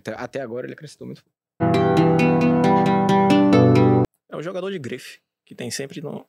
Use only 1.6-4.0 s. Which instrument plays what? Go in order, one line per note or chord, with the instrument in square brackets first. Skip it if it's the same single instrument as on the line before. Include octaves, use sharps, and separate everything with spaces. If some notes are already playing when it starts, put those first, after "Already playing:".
Already playing: [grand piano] G2 B2 [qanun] E3
[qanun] G4
E3
B3
B3
G3
G3
G3
D4
[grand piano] G2 B2 [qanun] A4
[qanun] G3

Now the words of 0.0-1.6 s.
Até, até agora ele acrescentou muito pouco.